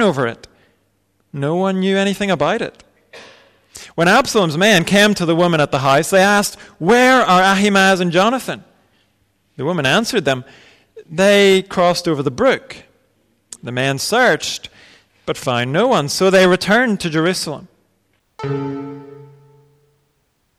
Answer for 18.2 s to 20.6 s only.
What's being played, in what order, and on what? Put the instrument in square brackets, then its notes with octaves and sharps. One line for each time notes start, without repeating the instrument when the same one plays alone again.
[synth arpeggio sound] C#3 A4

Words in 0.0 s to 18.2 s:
over it. No one knew anything about it. When Absalom's men came to the woman at the house, they asked, Where are Ahimaaz and Jonathan? The woman answered them, They crossed over the brook. The men searched, but found no one, so they returned to Jerusalem.